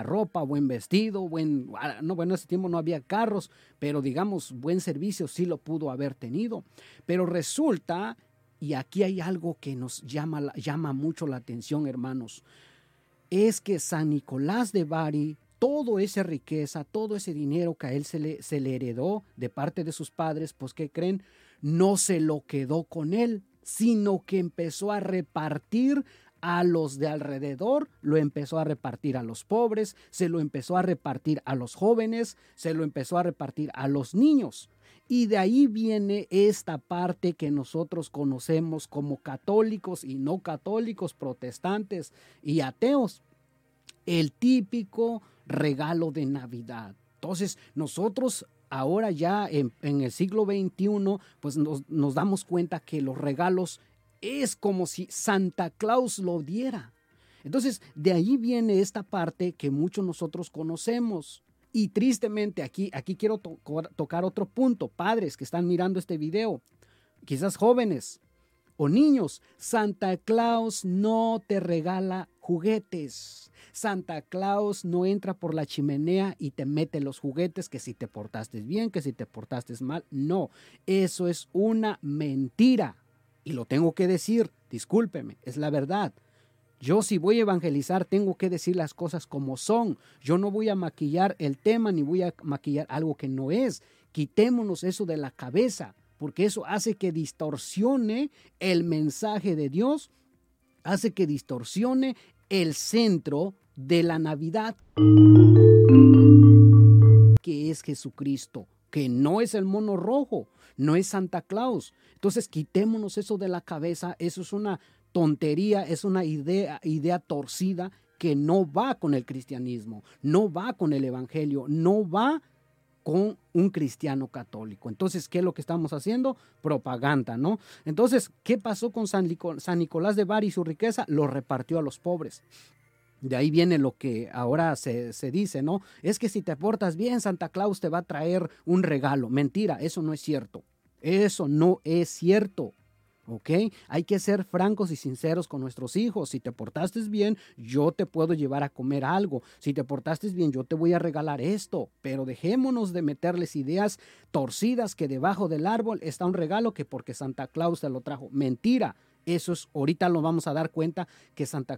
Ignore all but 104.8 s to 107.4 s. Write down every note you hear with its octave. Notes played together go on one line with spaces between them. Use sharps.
A2 D#4
D#4
A2
F4
A2 A4
A2 C4
D4
A2 D4
A2
A2
A2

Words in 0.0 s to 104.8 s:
ropa, buen vestido, buen, ah, no, bueno, en ese tiempo no había carros, pero digamos, buen servicio sí lo pudo haber tenido. Pero resulta, y aquí hay algo que nos llama, llama mucho la atención, hermanos, es que San Nicolás de Bari toda esa riqueza, todo ese dinero que a él se le, se le heredó de parte de sus padres, pues ¿qué creen? No se lo quedó con él, sino que empezó a repartir a los de alrededor, lo empezó a repartir a los pobres, se lo empezó a repartir a los jóvenes, se lo empezó a repartir a los niños. Y de ahí viene esta parte que nosotros conocemos como católicos y no católicos, protestantes y ateos. El típico regalo de Navidad. Entonces, nosotros ahora ya en, el siglo XXI, pues nos, damos cuenta que los regalos es como si Santa Claus lo diera. Entonces, de ahí viene esta parte que muchos nosotros conocemos. Y tristemente aquí, aquí quiero tocar otro punto. Padres que están mirando este video, quizás jóvenes o niños, Santa Claus no te regala juguetes. Santa Claus no entra por la chimenea y te mete los juguetes que si te portaste bien, que si te portaste mal. No, eso es una mentira. Y lo tengo que decir, discúlpeme, es la verdad. Yo si voy a evangelizar tengo que decir las cosas como son. Yo no voy a maquillar el tema ni voy a maquillar algo que no es. Quitémonos eso de la cabeza, porque eso hace que distorsione el mensaje de Dios, hace que distorsione el centro de la Navidad